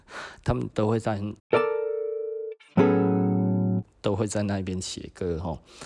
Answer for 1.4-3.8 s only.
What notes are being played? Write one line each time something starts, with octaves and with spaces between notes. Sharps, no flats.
A4 A#4 D5 G5 A5
A2 F#3 B3 C#4 G#4 A4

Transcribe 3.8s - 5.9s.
都会在那边写歌哈，